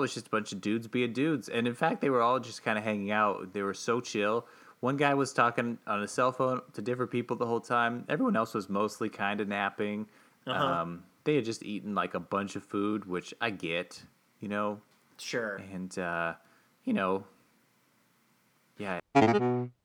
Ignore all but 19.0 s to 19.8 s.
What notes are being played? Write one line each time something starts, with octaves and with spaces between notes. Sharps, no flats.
C#3
A2
A#2
G#3
B2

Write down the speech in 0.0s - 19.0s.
It was just a bunch of dudes being dudes, and in fact, they were all just kind of hanging out. They were so chill. One guy was talking on a cell phone to different people the whole time. Everyone else was mostly kind of napping. Uh-huh. Um, they had just eaten like a bunch of food, which I get, you know, sure. and uh, you know, yeah.